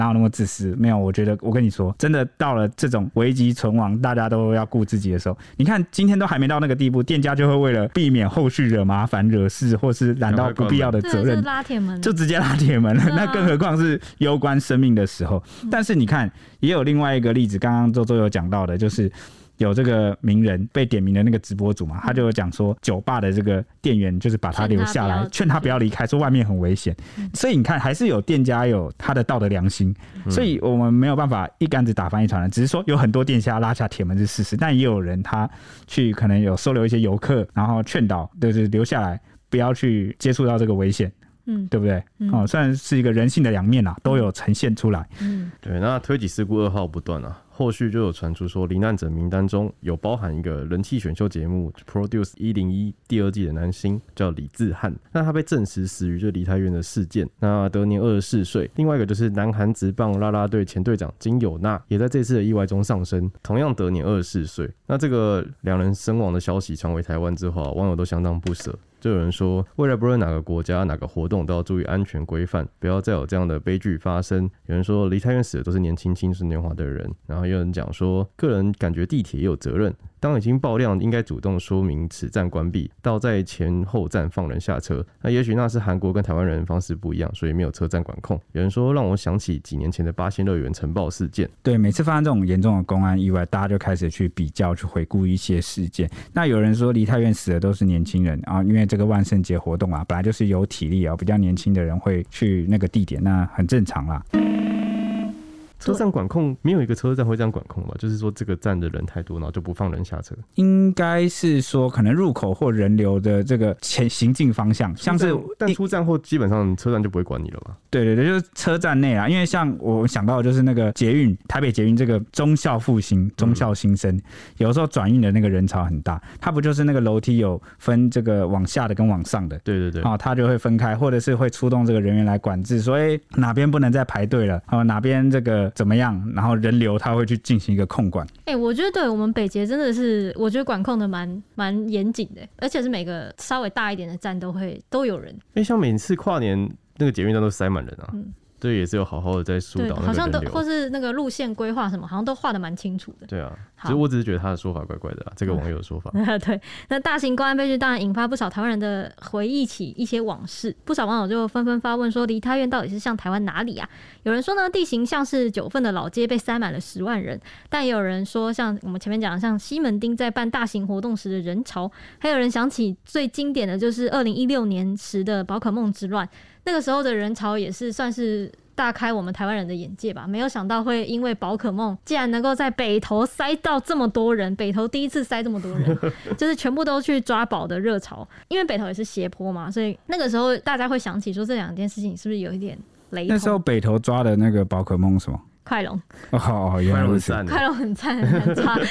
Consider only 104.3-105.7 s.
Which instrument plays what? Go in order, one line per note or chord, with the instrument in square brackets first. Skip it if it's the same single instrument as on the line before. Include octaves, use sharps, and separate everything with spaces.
[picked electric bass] G#3 A#3 [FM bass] D#4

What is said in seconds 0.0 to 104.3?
哪有那么自私？没有，我觉得我跟你说，真的到了这种危机存亡，大家都要顾自己的时候，你看今天都还没到那个地步，店家就会为了避免后续惹麻烦、惹事，或是揽到不必要的责任，拉铁门，就直接拉铁门了。那更何况是攸关生命的时候。但是你看，也有另外一个例子，刚刚周周有讲到的，就是。有这个名人被点名的那个直播主嘛，他就有讲说，酒吧的这个店员就是把他留下来，劝他不要离开，说外面很危险。所以你看，还是有店家有他的道德良心，所以我们没有办法一竿子打翻一船人。只是说有很多店家拉下铁门是事实，但也有人他去可能有收留一些游客，然后劝导就是留下来，不要去接触到这个危险。嗯，对不对？哦，算是一个人性的两面啊，都有呈现出来。嗯，对。那推挤事故噩耗不断啊。后续就有传出说，罹难者名单中有包含一个人气选秀节目《Produce 一零一》第二季的男星，叫李智汉。那他被证实死于这梨泰院的事件，那得年二十四岁。另外一个就是南韩职棒啦啦队前队长金友娜，也在这次的意外中丧生，同样得年二十四岁。那这个两人身亡的消息传回台湾之后，网友都相当不舍。就有人说，未来不论哪个国家、哪个活动，都要注意安全规范，不要再有这样的悲剧发生。有人说，离太远死的都是年轻、青春年华的人，然后。有人讲说，个人感觉地铁也有责任。当已经爆量，应该主动说明此站关闭，到在前后站放人下车。那也许那是韩国跟台湾人方式不一样，所以没有车站管控。有人说，让我想起几年前的八仙乐园尘爆事件。对，每次发生这种严重的公安意外，大家就开始去比较、去回顾一些事件。那有人说，离太远死的都是年轻人啊，因为这个万圣节活动啊，本来就是有体力啊，比较年轻的人会去那个地点，那很正常啦。